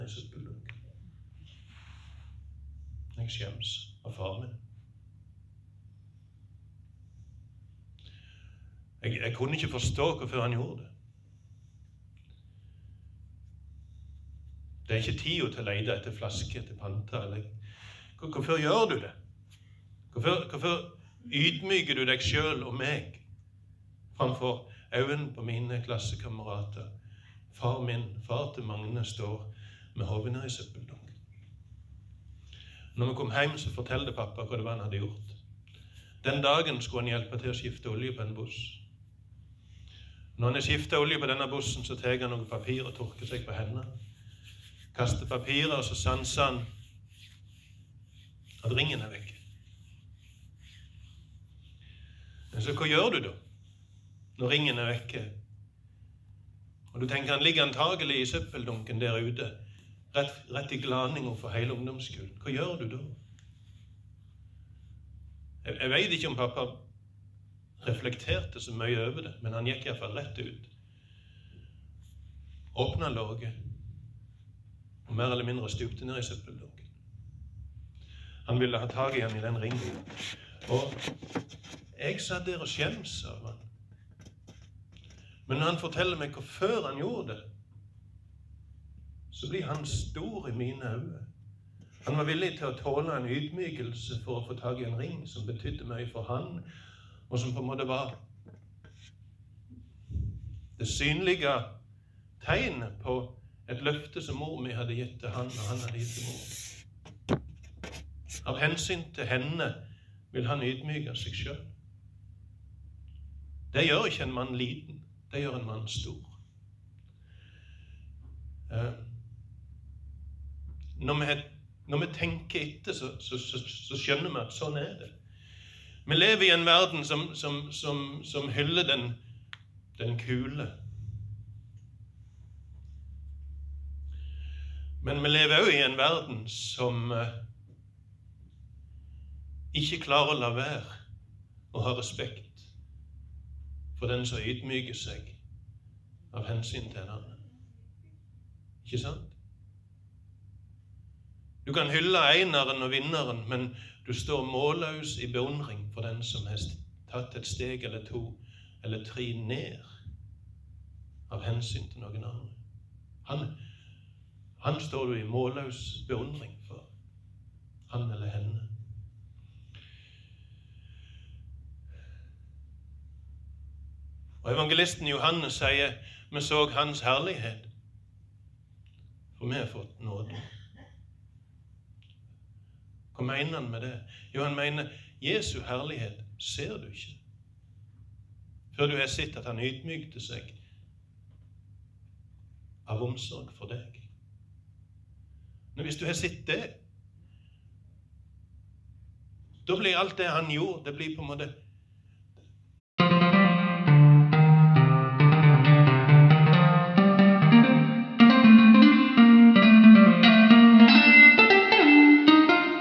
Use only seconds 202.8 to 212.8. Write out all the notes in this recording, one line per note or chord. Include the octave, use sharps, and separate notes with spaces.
F3
F3
F3
G3
F3
D3
D#3
C3
D3
D#3
D3
C3
D3
C3
D3
D#3
D#3
F3
G3
G3
D#3
A#3
C4
A#3
C4
A3
A3
C4
D4
C4
A#3
G3
A3
A3
G3
F3
A#3
A3
A#3
A3
A#3
C4
D4
A4
G4
A4
D4
D#4
F4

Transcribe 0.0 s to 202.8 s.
i søppeldunken. Jeg skjems av far min. Jeg, jeg kunne ikke forstå hvorfor han gjorde det. Det er ikke tida til å lete etter flasker etter panta. Hvorfor gjør du det? Hvorfor, hvorfor ydmyker du deg sjøl og meg framfor øynene på mine klassekamerater? Far min, far til Magne, står med hodet ned i søppeldunken. Når vi kom hjem, så fortalte pappa hva det var han hadde gjort. Den dagen skulle han hjelpe til å skifte olje på en buss. Når han har skifta olje på denne bussen, så tar han noe papir og tørker seg på hendene kaster papiret, og så sanser han at ringen er vekk. Men så hva gjør du da, når ringen er vekke? Og du tenker Han ligger antagelig i søppeldunken der ute, rett, rett i glaninga for hele ungdomsskolen. Hva gjør du da? Jeg, jeg veit ikke om pappa reflekterte så mye over det, men han gikk iallfall rett ut. Åpna låget og mer eller mindre stupte ned i søppeldunken. Han ville ha tak i ham i den ringen. Og jeg satt der og skjems av han. Men når han forteller meg hvorfor han gjorde det, så blir han stor i mine øyne. Han var villig til å tåle en ydmykelse for å få tak i en ring som betydde mye for han, og som på en måte var det synlige tegnet på et løfte som mor mi hadde gitt til han, og han hadde gitt til mor. Av hensyn til henne vil han ydmyke seg sjøl. Det gjør ikke en mann liten, det gjør en mann stor. Eh, når vi, når vi tenker etter, så, så, så, så, skjønner vi at sånn er det. Vi lever i en verden som, som, som hyller den, den kule Men vi lever òg i en verden som eh, ikke klarer å la være å ha respekt for den som ydmyker seg av hensyn til en annen. Ikke sant? Du kan hylle eineren og vinneren, men du står målløs i beundring for den som har tatt et steg eller to eller tre ned av hensyn til noen andre. Han, han står du i målløs beundring for. Han eller henne. Og Evangelisten Johannes sier vi så Hans herlighet, for vi har fått nåde. Hva mener han med det? Jo, han mener Jesu herlighet ser du ikke før du har sett at han ydmykte seg av omsorg for deg. Men hvis du har sett det Da blir alt det han gjorde, det blir på en måte